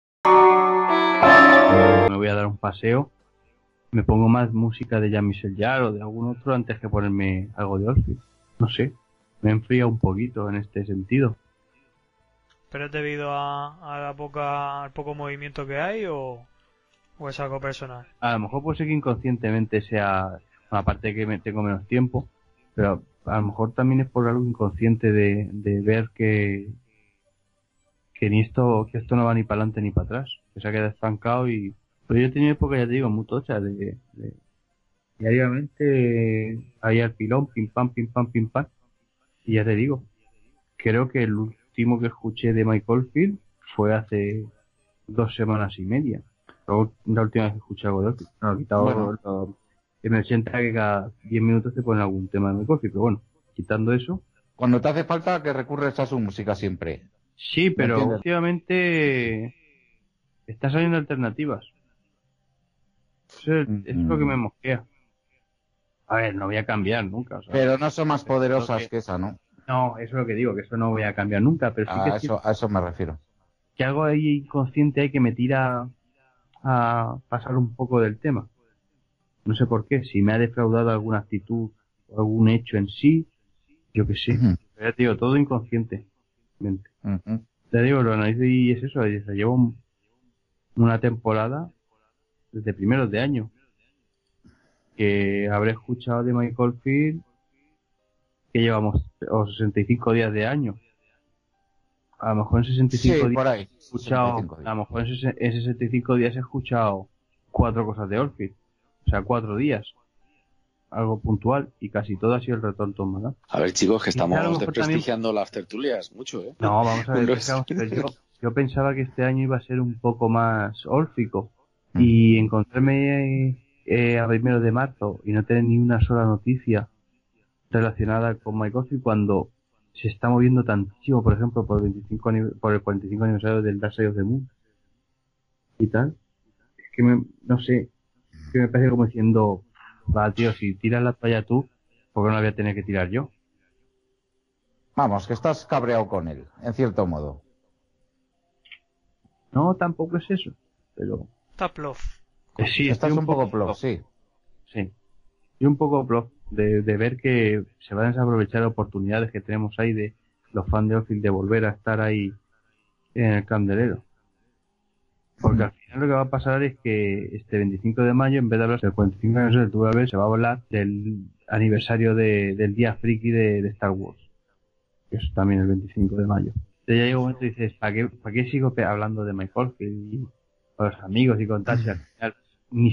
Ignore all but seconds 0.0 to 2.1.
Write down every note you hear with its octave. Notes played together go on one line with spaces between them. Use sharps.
F#3 D4 C#6
E4
C#4 D#4 F4 D5 E5 D6 A6
G2 D3 F4 A#4